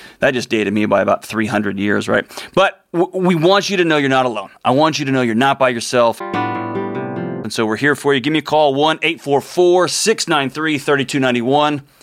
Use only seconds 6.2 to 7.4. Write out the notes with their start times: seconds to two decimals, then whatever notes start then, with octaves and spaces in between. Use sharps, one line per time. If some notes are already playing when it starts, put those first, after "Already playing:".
Already playing: G3 F4
6.34 A2 B3 D4
6.55 A2
6.75 G3
6.95 C3
7.16 F3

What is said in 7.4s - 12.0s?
And so we're here for you. Give me a call 1 844 693 3291.